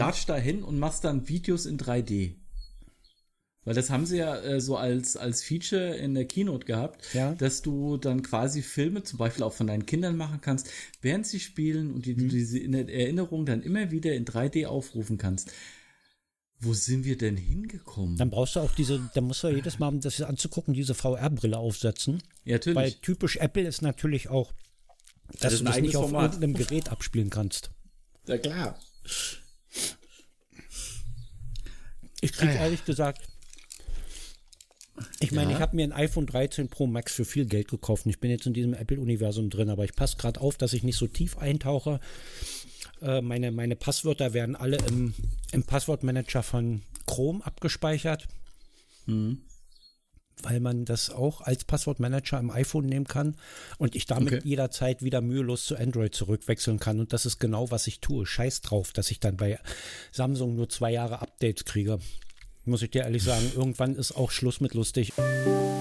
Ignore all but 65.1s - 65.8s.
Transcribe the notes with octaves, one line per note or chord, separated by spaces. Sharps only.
C3 D5
G3 D4 G4
G4